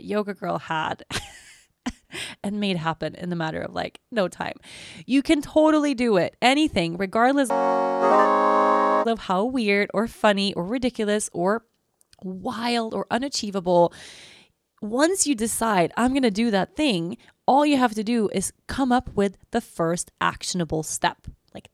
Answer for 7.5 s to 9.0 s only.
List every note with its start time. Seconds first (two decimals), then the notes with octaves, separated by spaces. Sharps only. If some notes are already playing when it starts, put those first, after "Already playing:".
Already playing: F#3 A#3 C#4 F#4
8.02 G#4
8.10 G#3 C4 D#4 G4
8.18 D5
8.24 C#5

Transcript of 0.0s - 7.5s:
Yoga Girl had. and made happen in the matter of like no time. You can totally do it. Anything, regardless